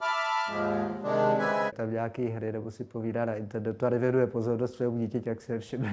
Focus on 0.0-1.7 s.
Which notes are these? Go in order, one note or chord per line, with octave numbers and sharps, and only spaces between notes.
E5 A5 B5 D6 F6
D#2 G#2 F3 G#3
C3 D#3 G#3 D4
C#3 G#3 C4 B4 E5 G#5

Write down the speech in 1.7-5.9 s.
tam nějaké hry nebo si povídá na internetu a nevěnuje pozornost svému dítěti, jak se nevšimne